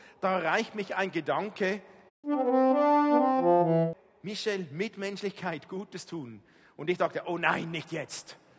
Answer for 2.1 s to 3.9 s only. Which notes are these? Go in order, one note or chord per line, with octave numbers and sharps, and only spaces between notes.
D4
C4
B3
C4
D4
B3
C4
F3
E3